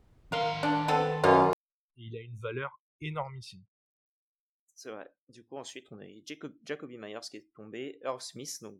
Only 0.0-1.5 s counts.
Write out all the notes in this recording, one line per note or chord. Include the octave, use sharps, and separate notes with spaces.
D#3 A#4 F5 C6
D4
B3 C4 A4
F#2 B2 C#4 F4